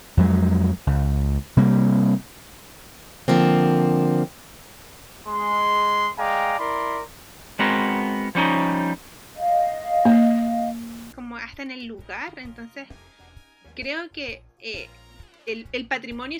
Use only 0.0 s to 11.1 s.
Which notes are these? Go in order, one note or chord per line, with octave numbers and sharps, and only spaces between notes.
F2 F#3 G#3
C#2
C3 G3 A#3
D3 F3 A#3 C4
G#3 C6
G#3 D5 F5 G5 G#5 A#5
E4 A#4 D5 B5 C6
G#3 B3 C4 F#4 A#4
F3 G3 C#4 D#4
D#5 F5
A#3